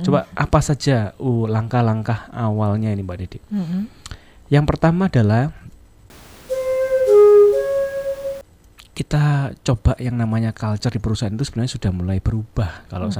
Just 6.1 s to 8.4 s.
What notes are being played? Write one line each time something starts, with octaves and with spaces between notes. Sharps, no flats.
C5
G#4
C#5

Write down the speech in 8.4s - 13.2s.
kita coba yang namanya culture di perusahaan itu sebenarnya sudah mulai berubah kalau Mm-mm.